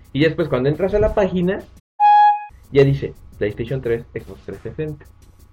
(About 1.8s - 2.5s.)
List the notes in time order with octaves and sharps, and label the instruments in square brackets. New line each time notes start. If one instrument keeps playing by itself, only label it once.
[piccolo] G#5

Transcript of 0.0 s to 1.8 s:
Y después cuando entras a la página,